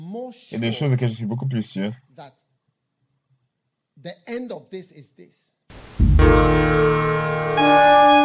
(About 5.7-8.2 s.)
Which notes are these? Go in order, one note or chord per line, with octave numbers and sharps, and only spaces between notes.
G#1 D#2
A#2 D#3 A4
D4 G#5